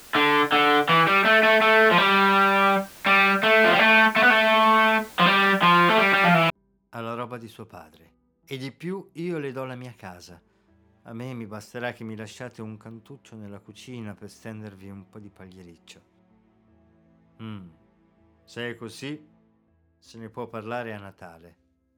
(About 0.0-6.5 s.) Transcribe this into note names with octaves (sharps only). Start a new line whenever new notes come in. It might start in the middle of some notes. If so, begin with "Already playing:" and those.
D3
D3
E3
G3
A3
A3
A3
F3
G3
G3
A3
F3
G3
A3
A3
B3
A3
F3
G3
F3
A3
G3
G3
F3
E3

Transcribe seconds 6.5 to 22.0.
ha la roba di suo padre e di più io le do la mia casa. A me mi basterà che mi lasciate un cantuccio nella cucina per stendervi un po' di pagliericcio. Mm. Se è così, se ne può parlare a Natale,